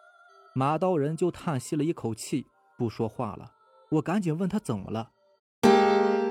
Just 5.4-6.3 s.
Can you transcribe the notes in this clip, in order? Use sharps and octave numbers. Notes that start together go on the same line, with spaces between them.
G#3 A#3 G4 A4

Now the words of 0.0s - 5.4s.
马道人就叹息了一口气，不说话了。我赶紧问他怎么了。